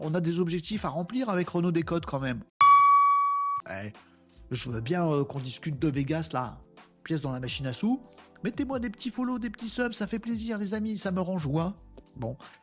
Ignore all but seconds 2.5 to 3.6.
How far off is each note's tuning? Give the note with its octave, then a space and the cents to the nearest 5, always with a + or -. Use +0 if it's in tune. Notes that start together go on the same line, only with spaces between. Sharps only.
C#6 +40